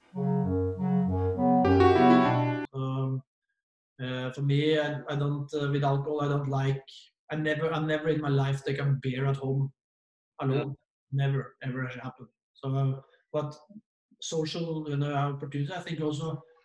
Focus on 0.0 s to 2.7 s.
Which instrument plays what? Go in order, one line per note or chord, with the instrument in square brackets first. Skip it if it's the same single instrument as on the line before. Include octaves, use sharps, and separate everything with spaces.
[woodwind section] C#3 F#3
F#2
C#3 F#3
F#2
C#3 F#3 B3
[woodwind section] F#2 [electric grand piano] G4
[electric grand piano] F#4
[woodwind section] C#3 F#3 B3 [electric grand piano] E4
[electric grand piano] E4
[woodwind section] B2 [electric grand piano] D4